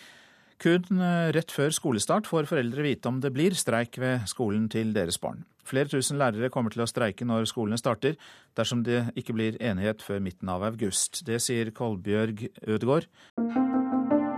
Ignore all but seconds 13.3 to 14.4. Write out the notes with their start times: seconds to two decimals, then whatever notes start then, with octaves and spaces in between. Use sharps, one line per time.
13.38 A#3
13.56 C4
13.74 C4
13.92 C4
14.11 D4